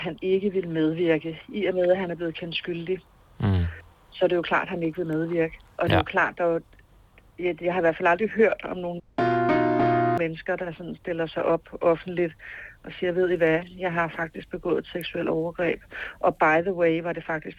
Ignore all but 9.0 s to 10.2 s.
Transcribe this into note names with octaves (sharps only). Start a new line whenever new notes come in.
B2 F4
B2 D#4
B2 F4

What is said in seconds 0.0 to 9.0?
han ikke ville medvirke, i og med, at han er blevet kendt skyldig. Mm. Så er det jo klart, at han ikke vil medvirke. Og det er Ja. jo klart, er jo, jeg, jeg har i hvert fald aldrig hørt om nogle